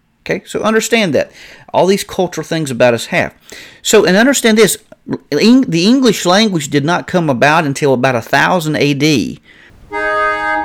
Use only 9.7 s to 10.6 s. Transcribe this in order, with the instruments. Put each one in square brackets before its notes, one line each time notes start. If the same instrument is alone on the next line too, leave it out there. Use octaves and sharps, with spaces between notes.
[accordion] D#4 G#4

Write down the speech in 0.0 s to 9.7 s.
Okay, so understand that. All these cultural things about us have. So, and understand this the English language did not come about until about 1000 AD.